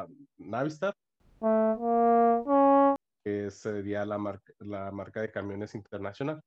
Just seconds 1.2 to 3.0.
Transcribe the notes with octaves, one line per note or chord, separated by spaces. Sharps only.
A3
A#3
C#4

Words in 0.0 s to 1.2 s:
Navistar,